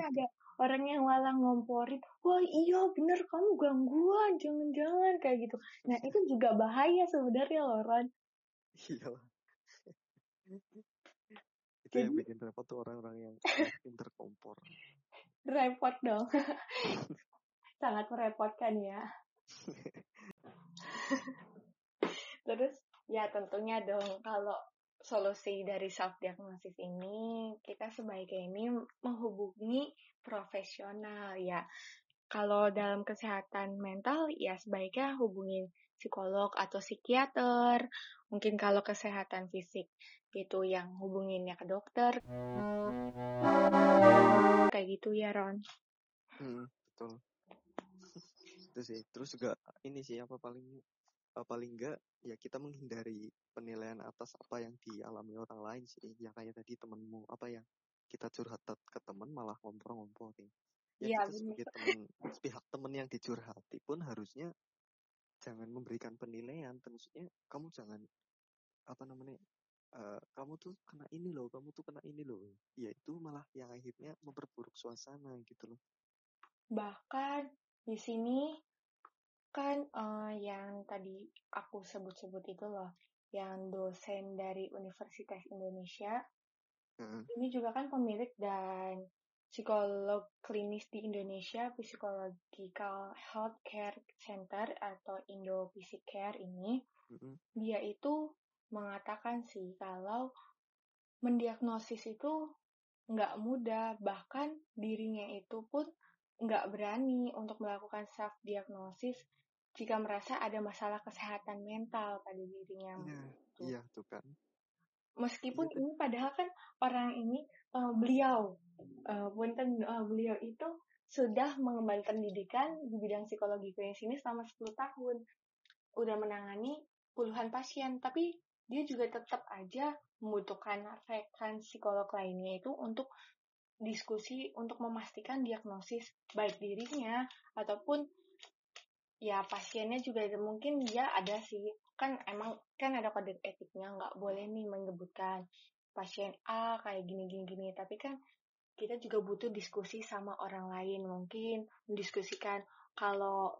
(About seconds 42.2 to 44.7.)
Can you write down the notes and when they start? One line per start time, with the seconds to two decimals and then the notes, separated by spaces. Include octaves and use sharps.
42.26 B2
42.55 G#3
42.84 B2
43.13 B2
43.42 G3 C#4 E4
43.71 G3 C#4 E4
44.00 A#2 D#4 G4
44.29 G#3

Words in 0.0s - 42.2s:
ada orang yang malah ngomporin, wah iya bener kamu gangguan, jangan-jangan kayak gitu. Nah itu juga bahaya sebenarnya loh Ron. iya itu yang bikin repot tuh orang-orang yang pinter kompor Repot dong. Sangat merepotkan ya. Terus ya tentunya dong kalau solusi dari self diagnosis ini kita sebaiknya ini menghubungi profesional ya. Kalau dalam kesehatan mental ya sebaiknya hubungin psikolog atau psikiater. Mungkin kalau kesehatan fisik gitu yang hubunginnya ke dokter